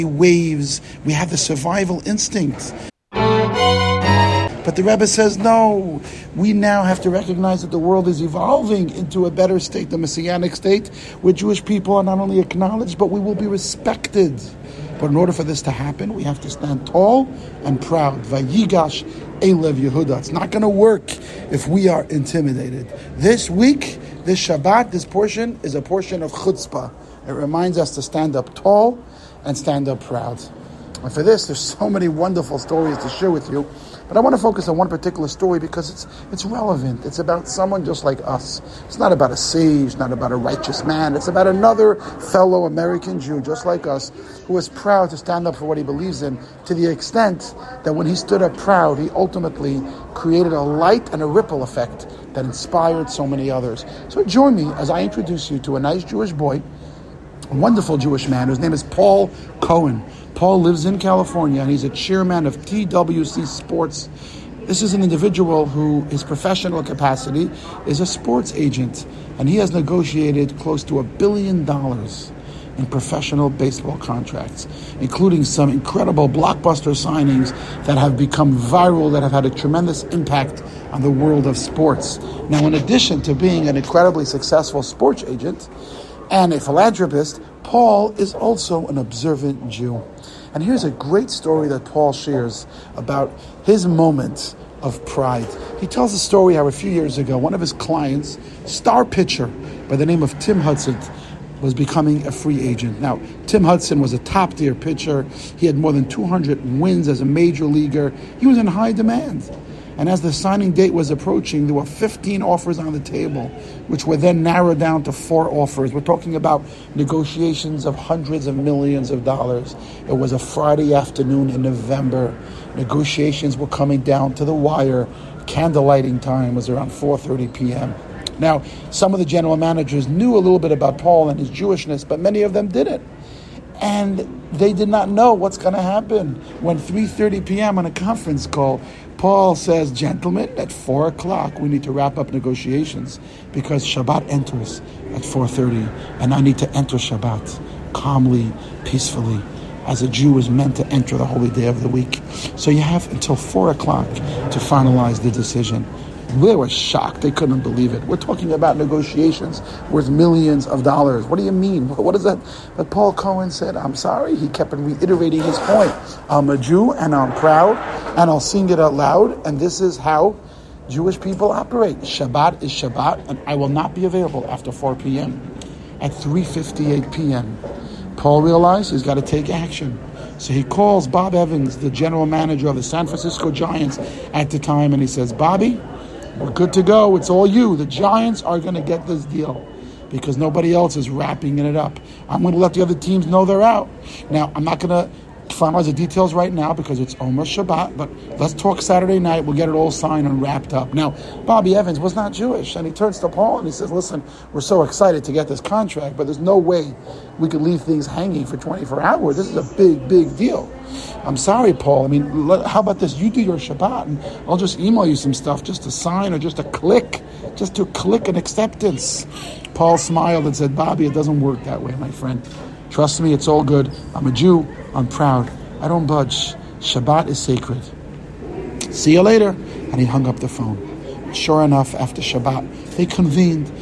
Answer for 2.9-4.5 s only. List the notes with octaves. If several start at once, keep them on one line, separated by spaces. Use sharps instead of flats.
A#1 G3 A3
F#2 B4 F#5 C6
G2 C#3 E4 G#4 A#5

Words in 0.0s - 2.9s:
waves. We have the survival instinct.